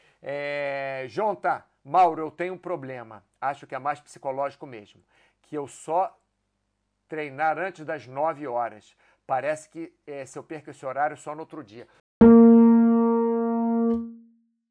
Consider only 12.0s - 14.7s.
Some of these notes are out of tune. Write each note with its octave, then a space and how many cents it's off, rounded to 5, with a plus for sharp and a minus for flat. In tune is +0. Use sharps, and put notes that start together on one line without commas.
A#3 -15